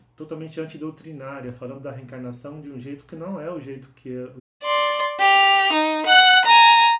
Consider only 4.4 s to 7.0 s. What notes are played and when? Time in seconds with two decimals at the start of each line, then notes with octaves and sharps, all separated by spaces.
4.63 D5 C6
5.20 G4 F7
5.72 D#4
6.06 F#5 F#6
6.45 G#5 A#5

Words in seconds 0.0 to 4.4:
totalmente antidoutrinária, falando da reencarnação de um jeito que não é o jeito que o